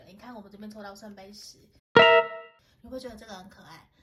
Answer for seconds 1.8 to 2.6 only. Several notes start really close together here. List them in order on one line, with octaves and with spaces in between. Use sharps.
A#4 E5 A#5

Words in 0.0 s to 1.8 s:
你看我们这边抽到圣杯十，